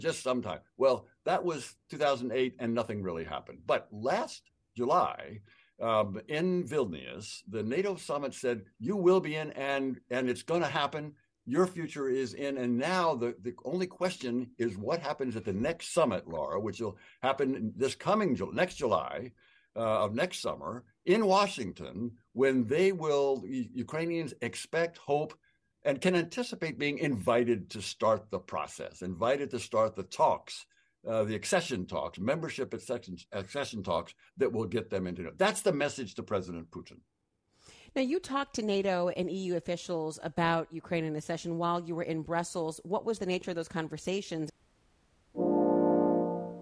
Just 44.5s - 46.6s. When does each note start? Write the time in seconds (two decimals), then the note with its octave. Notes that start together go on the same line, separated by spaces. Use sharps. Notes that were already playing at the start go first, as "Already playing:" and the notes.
45.37 G#2 F3 A#3 D4